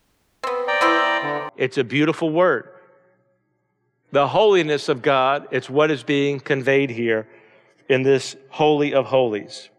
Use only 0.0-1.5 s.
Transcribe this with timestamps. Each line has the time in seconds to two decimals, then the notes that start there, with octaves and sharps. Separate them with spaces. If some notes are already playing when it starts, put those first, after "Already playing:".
0.43 B3 C4
0.68 D5 G5 A#5
0.81 B3 E4 C5
1.23 D3